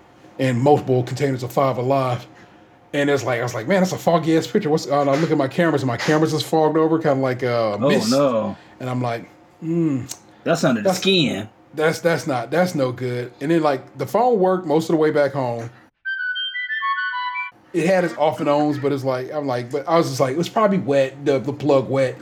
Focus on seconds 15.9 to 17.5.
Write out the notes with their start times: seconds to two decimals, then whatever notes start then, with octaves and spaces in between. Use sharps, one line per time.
16.05 G6
16.18 F#6
16.35 G7
16.54 B6
16.68 A6
16.81 C#6
16.96 F#6
17.12 B5
17.34 D7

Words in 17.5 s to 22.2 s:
It had its off and ons, but it's like I'm like, but I was just like, it was probably wet, the, the plug wet.